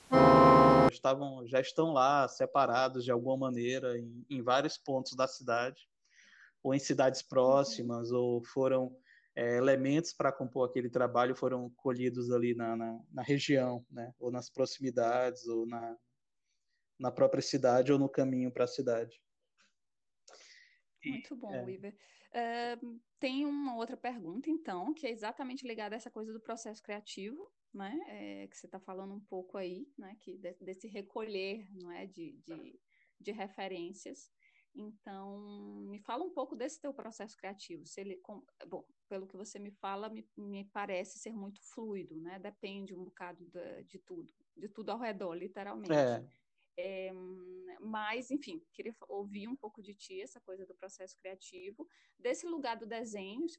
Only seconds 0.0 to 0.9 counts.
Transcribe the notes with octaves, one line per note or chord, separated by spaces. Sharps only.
D#2 C#3 E3 C4 C6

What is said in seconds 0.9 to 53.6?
estavam, já estão lá, separados de alguma maneira em, em vários pontos da cidade, ou em cidades próximas, ou foram é, elementos para compor aquele trabalho foram colhidos ali na, na, na, região, né? ou nas proximidades, ou na, na própria cidade, ou no caminho para a cidade. Muito bom, é. Uh, tem uma outra pergunta, então, que é exatamente ligada a essa coisa do processo criativo, né? É, que você está falando um pouco aí, né? Que desse recolher, não é, de, de, de, referências. Então, me fala um pouco desse teu processo criativo. Se ele, com, bom, pelo que você me fala, me, me parece ser muito fluido, né? Depende um bocado de, de tudo, de tudo ao redor, literalmente. É. É, mas, enfim, queria ouvir um pouco de ti, essa coisa do processo criativo, desse lugar do desenho, se